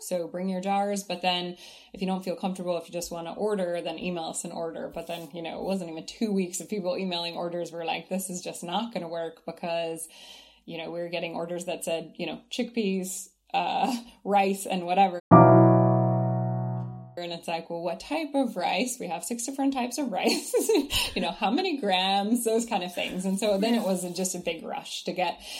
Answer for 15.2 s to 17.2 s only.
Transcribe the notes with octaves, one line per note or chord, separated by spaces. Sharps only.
B2 F#3 E4 F5 A#5 D6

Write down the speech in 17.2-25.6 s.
And it's like, well, what type of rice? We have six different types of rice. you know, how many grams? Those kind of things. And so then it was just a big rush to get